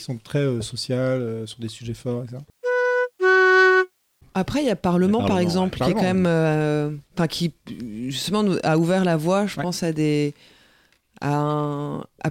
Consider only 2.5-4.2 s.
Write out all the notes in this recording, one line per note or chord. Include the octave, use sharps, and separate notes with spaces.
B4
F#4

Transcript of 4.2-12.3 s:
Après, il y a Parlement, par exemple, ouais. qui est quand même, euh, enfin, qui justement nous a ouvert la voie, je Ouais. pense à des, à, un- à